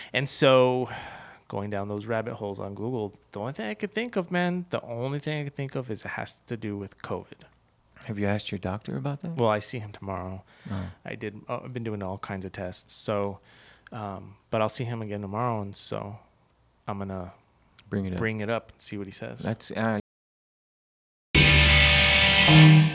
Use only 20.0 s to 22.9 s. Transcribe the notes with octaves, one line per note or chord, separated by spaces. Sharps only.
D2 G3 B3
D#3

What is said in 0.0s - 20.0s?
And so, going down those rabbit holes on Google, the only thing I could think of, man, the only thing I could think of is it has to do with COVID. Have you asked your doctor about that? Well, I see him tomorrow. Oh. I did. Oh, I've been doing all kinds of tests. So, um, but I'll see him again tomorrow, and so I'm gonna Bring it up. bring it up and see what he says. That's uh,